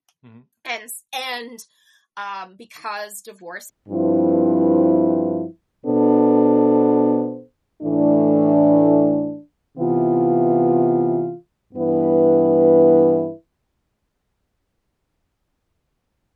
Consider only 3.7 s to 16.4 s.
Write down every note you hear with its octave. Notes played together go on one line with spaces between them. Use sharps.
G2 F3 C4 E4 B4
B2 B3 D4 A4 C5
A2 E3 A3 D4
C3 E3 B3 F4
G2 E3 B3 E4 B4